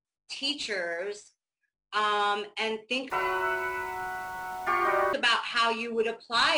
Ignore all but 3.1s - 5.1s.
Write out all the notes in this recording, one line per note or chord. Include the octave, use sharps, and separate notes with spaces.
F#3 B4 E5 F#5
F4 G4 C#6
G3 D#4 F#4